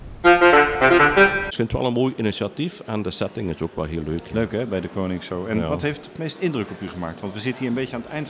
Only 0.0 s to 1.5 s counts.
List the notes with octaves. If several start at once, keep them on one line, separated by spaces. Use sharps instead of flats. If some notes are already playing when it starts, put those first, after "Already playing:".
F3
F3
D3
C3
F3
D3
G3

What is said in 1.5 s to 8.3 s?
ik vind het wel een mooi initiatief en de setting is ook wel heel leuk. Leuk hè, bij de Koning zo. En Ja. wat heeft het meest indruk op u gemaakt? Want we zitten hier een beetje aan het eind